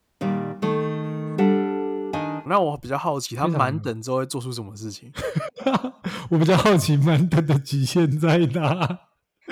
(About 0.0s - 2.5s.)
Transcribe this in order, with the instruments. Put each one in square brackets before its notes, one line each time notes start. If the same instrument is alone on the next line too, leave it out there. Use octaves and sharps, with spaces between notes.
[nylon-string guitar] A#2 D#3 G3 D5
D#3 A3
G3 D4 A4 F#5
D#3 D4 D#4 D#5 G#5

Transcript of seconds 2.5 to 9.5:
那我比较好奇，他满等之后会做出什么事情？我比较好奇满等的极限在哪？